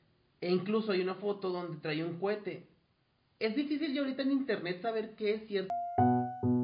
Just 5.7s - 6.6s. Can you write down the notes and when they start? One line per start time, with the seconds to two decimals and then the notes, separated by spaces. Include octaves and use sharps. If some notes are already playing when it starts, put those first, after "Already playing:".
Already playing: F5
5.98 B2 F#5
6.43 B2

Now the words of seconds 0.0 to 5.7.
E incluso hay una foto donde trae un cohete. Es difícil ya ahorita en internet saber qué es cierto.